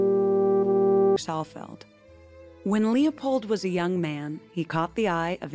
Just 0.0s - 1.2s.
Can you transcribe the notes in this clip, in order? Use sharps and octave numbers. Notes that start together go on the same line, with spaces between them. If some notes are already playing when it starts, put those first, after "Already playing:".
Already playing: A#2 G3 G4
G4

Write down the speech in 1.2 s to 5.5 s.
Saalfeld. When Leopold was a young man, he caught the eye of